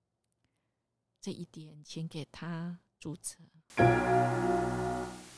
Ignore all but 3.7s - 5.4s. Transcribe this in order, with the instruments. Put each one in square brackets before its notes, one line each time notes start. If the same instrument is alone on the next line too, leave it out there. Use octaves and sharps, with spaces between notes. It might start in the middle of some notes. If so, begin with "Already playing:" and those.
[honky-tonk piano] B1 F#3 F4 G#6 D7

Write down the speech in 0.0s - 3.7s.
这一点，请给他注册